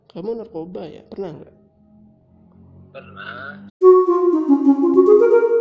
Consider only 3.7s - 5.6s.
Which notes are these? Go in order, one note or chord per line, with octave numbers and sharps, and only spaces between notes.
F#4
F4
D#4
C#4
C#4
F4
F#4
G#4
A#4
A#4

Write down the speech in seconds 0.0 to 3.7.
Kamu narkoba ya? Pernah nggak? Pernah.